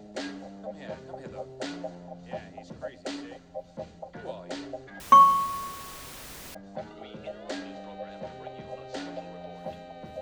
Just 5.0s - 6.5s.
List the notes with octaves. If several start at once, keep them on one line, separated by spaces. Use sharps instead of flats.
C#6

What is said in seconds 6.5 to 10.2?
We interrupt this program to bring you a special report.